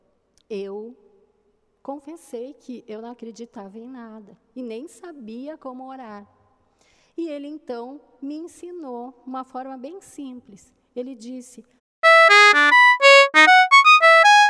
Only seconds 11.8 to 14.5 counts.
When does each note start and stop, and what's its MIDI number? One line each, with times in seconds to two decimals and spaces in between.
12.04 12.28 76
12.29 12.52 68
12.54 12.70 62
12.71 12.92 83
13.02 13.22 73
13.35 13.42 63
13.47 13.62 78
13.72 13.80 85
13.85 13.96 87
14.02 14.20 76
14.24 14.47 80